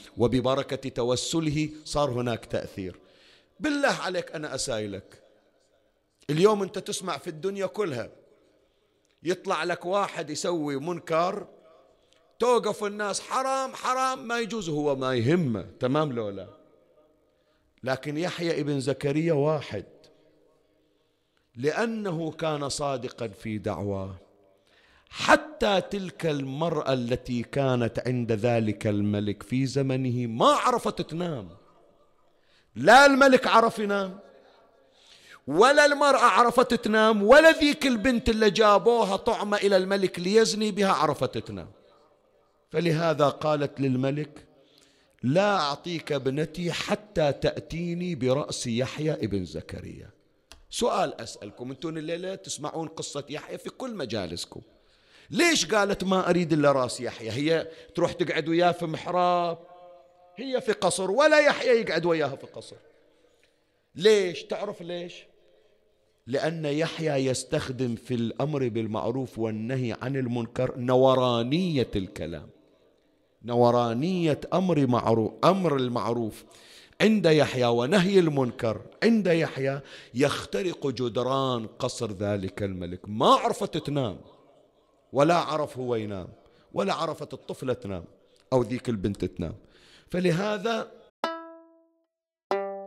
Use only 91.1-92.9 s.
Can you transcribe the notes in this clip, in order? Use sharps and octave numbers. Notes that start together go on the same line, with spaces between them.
E4
G3